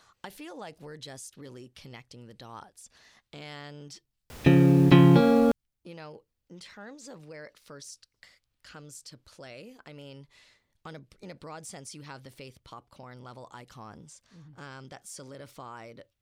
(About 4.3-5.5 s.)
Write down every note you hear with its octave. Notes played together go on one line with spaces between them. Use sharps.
C#3 F3
C#3 F3
A#3 C#4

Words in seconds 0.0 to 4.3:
I feel like we're just really connecting the dots. And